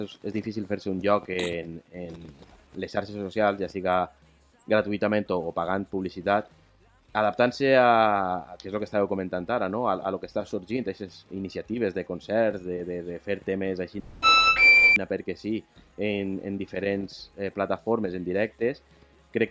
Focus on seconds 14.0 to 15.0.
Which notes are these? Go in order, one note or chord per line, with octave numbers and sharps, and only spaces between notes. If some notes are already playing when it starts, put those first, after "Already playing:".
E6
D7